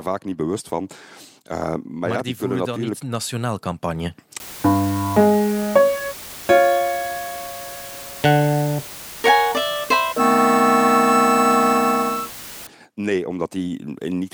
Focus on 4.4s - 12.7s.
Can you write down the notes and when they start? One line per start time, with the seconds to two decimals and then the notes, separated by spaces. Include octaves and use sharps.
4.64 G2
5.16 G#3
5.75 C#5
6.49 F4 C#5
8.24 D3 F#5
9.24 A#4 C#5 F#5 G#5
9.55 D5 E5
9.90 C5 E5 B5
10.17 D#3 A3 B3 C4 C#6 E6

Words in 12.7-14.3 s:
Nee, omdat die in niet